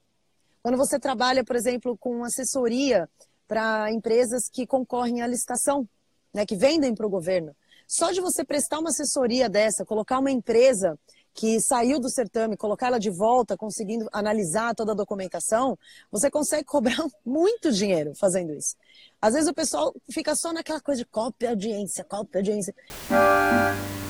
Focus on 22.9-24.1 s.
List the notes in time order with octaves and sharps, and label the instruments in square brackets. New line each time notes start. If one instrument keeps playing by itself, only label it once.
[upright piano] G2 [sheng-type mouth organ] D4 G4 D5 F5 G#5
[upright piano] G2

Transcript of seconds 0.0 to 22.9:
Quando você trabalha, por exemplo, com assessoria para empresas que concorrem à licitação, né, que vendem para o governo, só de você prestar uma assessoria dessa, colocar uma empresa que saiu do certame, colocar ela de volta, conseguindo analisar toda a documentação, você consegue cobrar muito dinheiro fazendo isso. Às vezes o pessoal fica só naquela coisa de cópia audiência, cópia audiência,